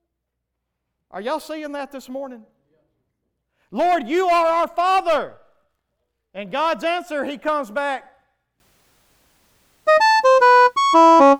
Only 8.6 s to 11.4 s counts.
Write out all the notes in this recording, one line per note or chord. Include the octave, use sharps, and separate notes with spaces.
D#5
A5
C5
B4
C#6
E4
C#4